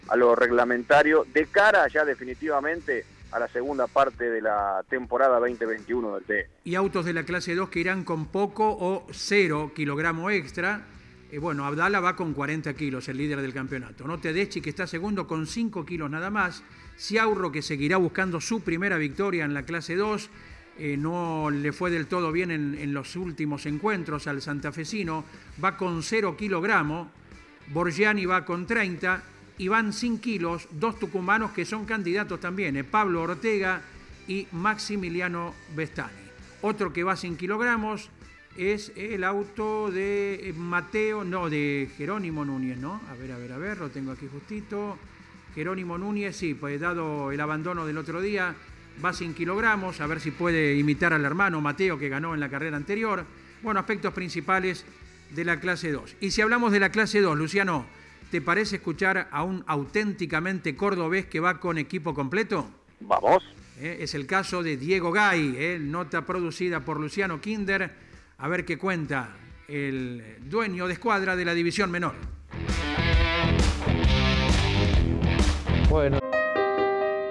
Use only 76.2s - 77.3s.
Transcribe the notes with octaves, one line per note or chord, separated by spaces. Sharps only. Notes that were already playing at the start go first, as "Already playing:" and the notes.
Already playing: C4 C5 D#5
D#5
G4
G4
D#5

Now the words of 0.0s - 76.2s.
a lo reglamentario, de cara ya definitivamente a la segunda parte de la temporada 2021 del T. Y autos de la clase 2 que irán con poco o cero kilogramo extra. Eh, bueno, Abdala va con 40 kilos, el líder del campeonato. No Tedeschi, que está segundo con 5 kilos nada más. Ciaurro, que seguirá buscando su primera victoria en la clase 2. Eh, no le fue del todo bien en, los últimos encuentros al santafesino. Va con 0 kilogramos. Borgiani va con 30 y van sin kilos dos tucumanos que son candidatos también, eh, Pablo Ortega y Maximiliano Vestani. Otro que va sin kilogramos es el auto de eh, Mateo, no, de Jerónimo Núñez, ¿no? A ver, a ver, a ver, lo tengo aquí justito. Jerónimo Núñez, sí, pues dado el abandono del otro día, va sin kilogramos, a ver si puede imitar al hermano Mateo que ganó en la carrera anterior. Bueno, aspectos principales de la clase 2. Y si hablamos de la clase 2, Luciano, ¿Te parece escuchar a un auténticamente cordobés que va con equipo completo? Vamos. Eh, es el caso de Diego Gay, eh, nota producida por Luciano Kinder. A ver qué cuenta el dueño de escuadra de la división menor. Bueno,